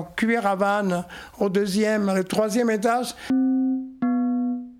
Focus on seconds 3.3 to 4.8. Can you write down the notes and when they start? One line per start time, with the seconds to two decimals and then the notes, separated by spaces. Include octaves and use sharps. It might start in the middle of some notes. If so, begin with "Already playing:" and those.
Already playing: C4
4.02 B3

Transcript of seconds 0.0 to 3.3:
cuir à vanne au deuxième. Le troisième étage,